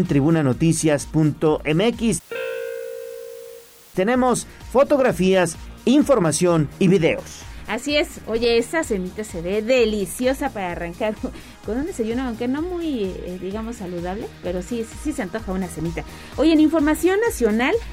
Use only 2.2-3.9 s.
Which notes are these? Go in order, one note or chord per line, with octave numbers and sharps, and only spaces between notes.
A#4 C5